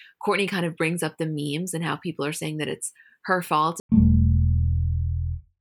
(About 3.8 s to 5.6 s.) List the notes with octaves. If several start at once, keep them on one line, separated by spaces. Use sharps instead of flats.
E1 G3 A3